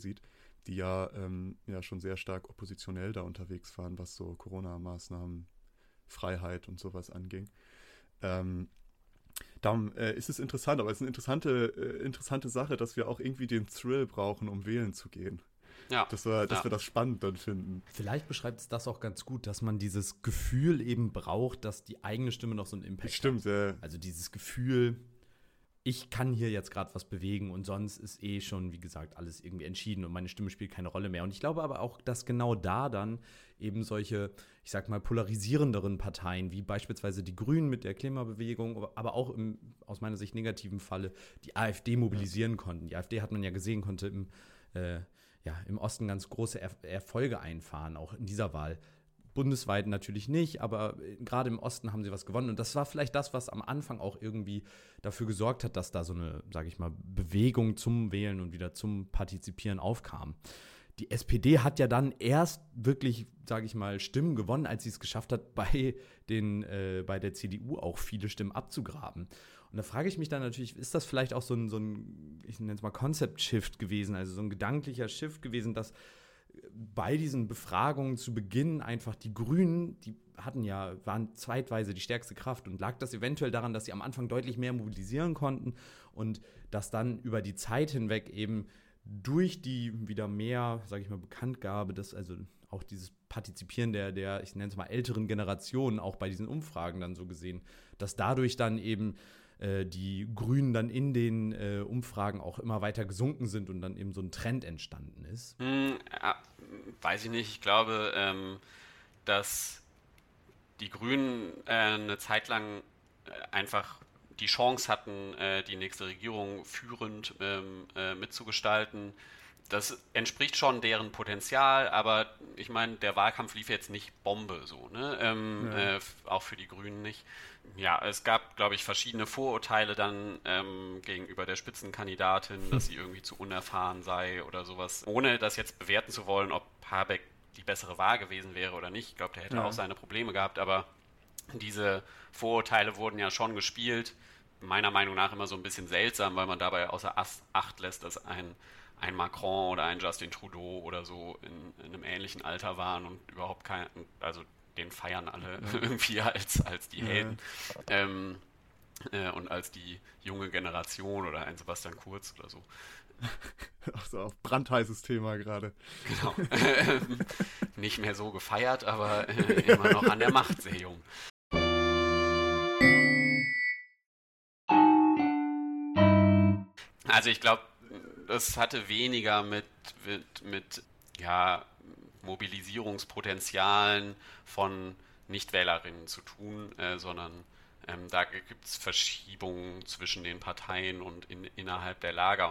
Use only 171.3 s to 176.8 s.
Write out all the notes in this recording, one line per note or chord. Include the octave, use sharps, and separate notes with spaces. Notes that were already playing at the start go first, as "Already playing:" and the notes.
E2 F4 D5
B2 D3 C4 B6 C#7
D#4 F#4 F#5 G#5 A5
D4 F#5
G2 D#4 E4 D#5 B5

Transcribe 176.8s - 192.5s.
Also ich glaube, das hatte weniger mit, mit, mit ja, Mobilisierungspotenzialen von Nichtwählerinnen zu tun, äh, sondern ähm, da gibt es Verschiebungen zwischen den Parteien und in, innerhalb der Lager.